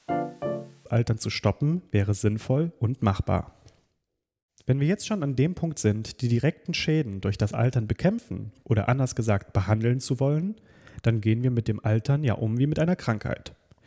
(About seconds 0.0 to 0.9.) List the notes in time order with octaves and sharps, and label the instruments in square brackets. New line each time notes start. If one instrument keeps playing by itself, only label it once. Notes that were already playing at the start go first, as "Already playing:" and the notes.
[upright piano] D3 F3 B3 D4 F5
C#3 F3 A3 D5